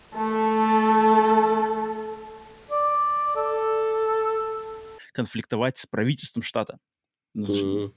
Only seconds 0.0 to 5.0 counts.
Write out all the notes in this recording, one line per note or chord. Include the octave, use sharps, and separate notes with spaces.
A3 A4
D5
A4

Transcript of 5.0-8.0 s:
конфликтовать с правительством штата. Mm-hmm.